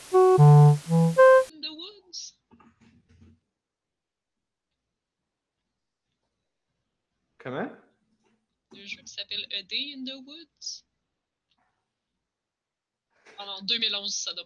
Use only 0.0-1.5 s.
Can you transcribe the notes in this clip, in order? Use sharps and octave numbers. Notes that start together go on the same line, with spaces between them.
F#4
D3
E3
C5